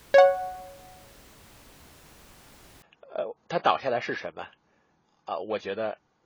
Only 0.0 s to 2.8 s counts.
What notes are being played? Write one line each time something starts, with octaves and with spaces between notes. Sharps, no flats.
C#5 F#5